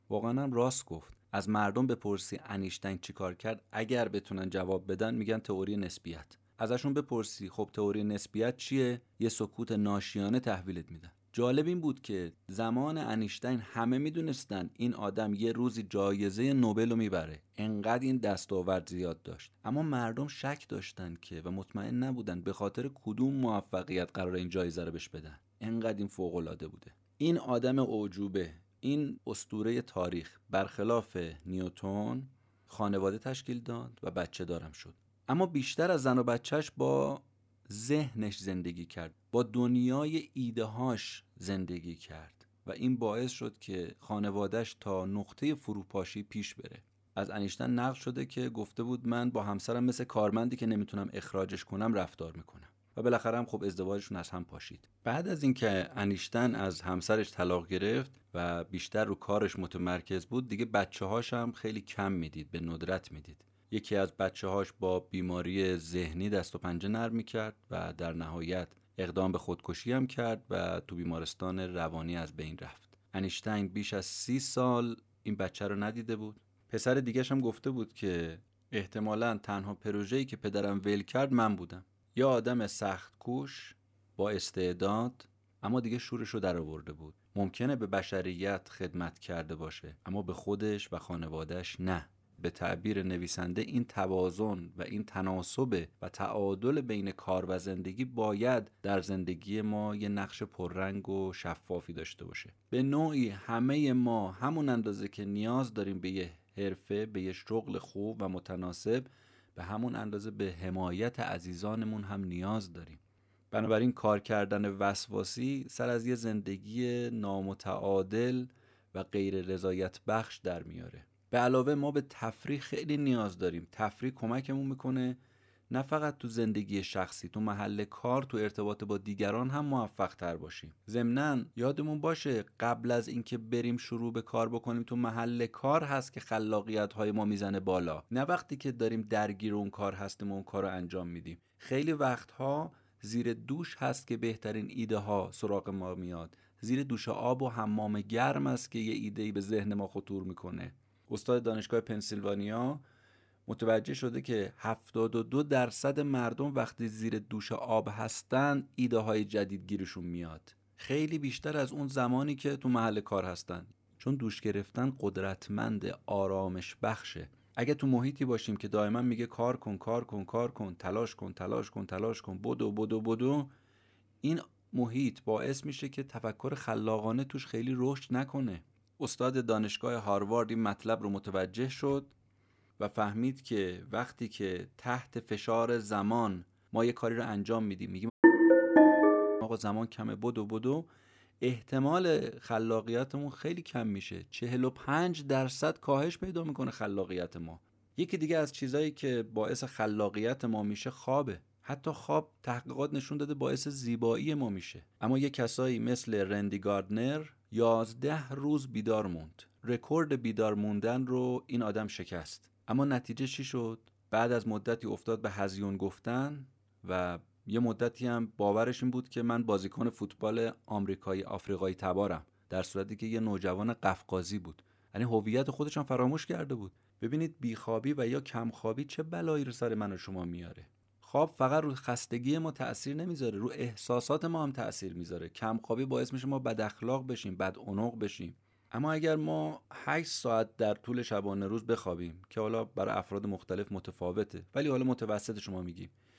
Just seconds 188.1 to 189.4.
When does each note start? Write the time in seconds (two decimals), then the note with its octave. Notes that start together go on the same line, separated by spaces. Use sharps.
188.24 E4
188.50 C5
188.76 D#4 D#5
189.03 G#4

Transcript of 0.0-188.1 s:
واقعا هم راست گفت. از مردم بپرسی انیشتین چیکار کرد اگر بتونن جواب بدن میگن تئوری نسبیت. ازشون بپرسی خب تئوری نسبیت چیه؟ یه سکوت ناشیانه تحویلت میدن جالب این بود که زمان انیشتین همه می‌دونستن این آدم یه روزی جایزه نوبل رو می‌بره. انقدر این دستاورد زیاد داشت. اما مردم شک داشتن که و مطمئن نبودن به خاطر کدوم موفقیت قرار این جایزه رو بهش بدن. انقدر این فوق العاده بوده. این آدم اوجوبه. این استوره تاریخ برخلاف نیوتون خانواده تشکیل داد و بچه دارم شد. اما بیشتر از زن و بچهش با ذهنش زندگی کرد با دنیای ایدههاش زندگی کرد و این باعث شد که خانوادهش تا نقطه فروپاشی پیش بره. از انیشتن نقل شده که گفته بود من با همسرم مثل کارمندی که نمی‌تونم اخراجش کنم رفتار می‌کنم. و بالاخره هم خب ازدواجشون از هم پاشید. بعد از اینکه انیشتن از همسرش طلاق گرفت و بیشتر رو کارش متمرکز بود دیگه بچه هاش هم خیلی کم می‌دید به ندرت می‌دید. یکی از بچه هاش با بیماری ذهنی دست و پنجه نرم می‌کرد و در نهایت اقدام به خودکشی هم کرد و تو بیمارستان روانی از بین رفت. انیشتین بیش از سی سال این بچه رو ندیده بود. پسر دیگهش هم گفته بود که احتمالا تنها پروژه‌ای که پدرم ول کرد من بودم. یا آدم سخت کوش با استعداد اما دیگه شورش رو در آورده بود. ممکنه به بشریت خدمت کرده باشه اما به خودش و خانوادهش نه. به تعبیر نویسنده این توازن و این تناسب و تعادل بین کار و زندگی باید در زندگی ما یه نقش پررنگ و شفافی داشته باشه. به نوعی همه ما همون اندازه که نیاز داریم به یه حرفه به یه شغل خوب و متناسب به همون اندازه به حمایت عزیزانمون هم نیاز داریم. بنابراین کار کردن وسواسی سر از یه زندگی نامتعادل و غیر رضایت بخش در میاره. به علاوه ما به تفریح خیلی نیاز داریم. تفریح کمکمون می‌کنه نه فقط تو زندگی شخصی تو محل کار تو ارتباط با دیگران هم موفق تر باشیم ضمنا یادمون باشه قبل از اینکه بریم شروع به کار بکنیم تو محل کار هست که خلاقیت های ما می‌زنه بالا. نه وقتی که داریم درگیر اون کار هستیم و اون کار رو انجام میدیم. خیلی وقتها زیر دوش هست که بهترین ایده ها سراغ ما میاد. زیر دوش آب و حمام گرم است که یه ایده به ذهن ما خطور می‌کنه. استاد دانشگاه پنسیلوانیا متوجه شده که 72 درصد مردم وقتی زیر دوش آب هستن ایده های جدید گیرشون میاد. خیلی بیشتر از اون زمانی که تو محل کار هستن. چون دوش گرفتن قدرتمند آرامش بخشه. اگه تو محیطی باشیم که دائما میگه کار کن کار کن کار کن تلاش کن تلاش کن تلاش کن بدو بدو بدو این محیط باعث میشه که تفکر خلاقانه توش خیلی رشد نکنه. استاد دانشگاه هاروارد این مطلب رو متوجه شد. و فهمید که وقتی که تحت فشار زمان ما یه کاری رو انجام میدیم میگیم